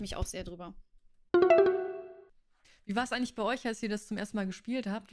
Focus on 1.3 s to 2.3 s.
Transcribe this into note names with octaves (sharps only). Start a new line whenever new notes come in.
F4
F#4
E5
G4
F#4